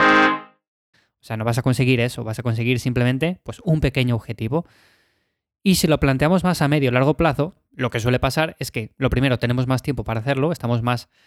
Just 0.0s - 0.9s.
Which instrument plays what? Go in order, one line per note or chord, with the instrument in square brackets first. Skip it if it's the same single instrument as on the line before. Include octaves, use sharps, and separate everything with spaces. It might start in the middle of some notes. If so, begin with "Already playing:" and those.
Already playing: [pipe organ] D#3 G#3 C4